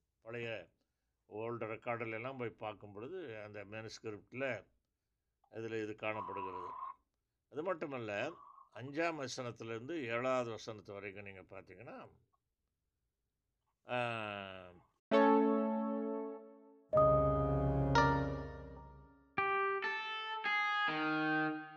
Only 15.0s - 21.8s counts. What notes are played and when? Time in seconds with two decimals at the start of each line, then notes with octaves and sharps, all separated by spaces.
15.11 A3 C#4 A4 C#5
16.93 C2 F2 C#3 D#5 D#6
17.95 A#4 D5
19.38 G4
19.84 A4
20.45 G#4
20.88 D#3